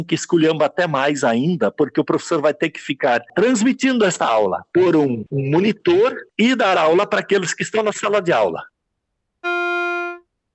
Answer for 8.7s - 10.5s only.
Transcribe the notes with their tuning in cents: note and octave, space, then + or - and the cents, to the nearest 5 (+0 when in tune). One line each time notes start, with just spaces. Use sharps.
F4 +0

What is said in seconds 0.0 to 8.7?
que esculhamba até mais ainda, porque o professor vai ter que ficar transmitindo essa aula por um, um monitor e dar aula para aqueles que estão na sala de aula,